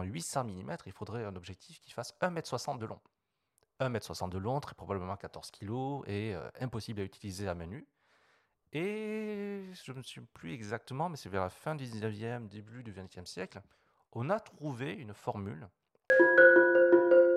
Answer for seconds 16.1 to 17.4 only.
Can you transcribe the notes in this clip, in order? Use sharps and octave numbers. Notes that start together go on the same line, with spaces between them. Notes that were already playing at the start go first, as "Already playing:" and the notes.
Already playing: C5 G#6
F4
C5 F#6
F4
C5
F4
C5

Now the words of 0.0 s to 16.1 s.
800 mm, il faudrait un objectif qui fasse 1,60 m de long. 1,60 m de long, très probablement 14 kg, et euh, impossible à utiliser à main nue. Et je ne me souviens plus exactement, mais c'est vers la fin du 19e, début du 20e siècle, on a trouvé une formule